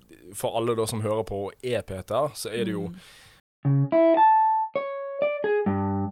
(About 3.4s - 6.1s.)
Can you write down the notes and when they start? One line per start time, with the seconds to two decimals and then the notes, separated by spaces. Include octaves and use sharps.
3.65 C#3
3.92 E4
4.17 A5
4.76 C#5
5.22 D5
5.44 G#4
5.66 G2